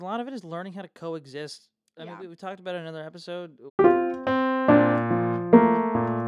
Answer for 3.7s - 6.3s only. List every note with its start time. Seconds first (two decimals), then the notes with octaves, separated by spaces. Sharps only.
3.79 G4
3.84 C4 F4
4.27 C4
4.68 A#2 D4
5.11 F3
5.53 A3 A#3
5.95 A#2